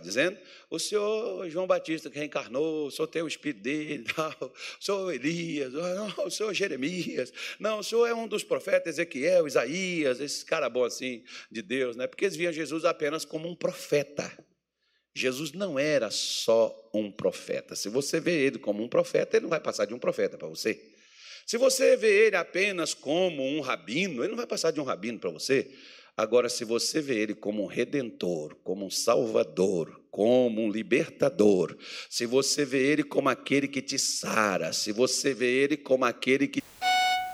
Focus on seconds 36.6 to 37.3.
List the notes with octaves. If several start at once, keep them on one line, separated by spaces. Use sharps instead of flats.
F#5